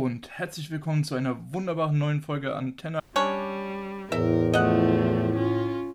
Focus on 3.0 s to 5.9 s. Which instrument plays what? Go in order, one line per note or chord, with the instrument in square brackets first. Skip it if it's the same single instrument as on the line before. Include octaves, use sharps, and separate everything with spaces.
[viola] G3 [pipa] C#4 D4 C#5
[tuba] E2 [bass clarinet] A2 [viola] A#4 [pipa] E5
[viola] F3 A3 [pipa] D#5 F#5
[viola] C#4 F4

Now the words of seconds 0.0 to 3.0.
und herzlich willkommen zu einer wunderbaren neuen Folge Antenne